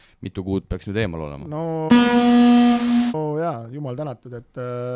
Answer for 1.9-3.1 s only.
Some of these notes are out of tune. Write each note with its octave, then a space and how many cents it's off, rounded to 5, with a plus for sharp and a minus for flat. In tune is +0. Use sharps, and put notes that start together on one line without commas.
B3 -40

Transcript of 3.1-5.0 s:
jaa, jumal tänatud, et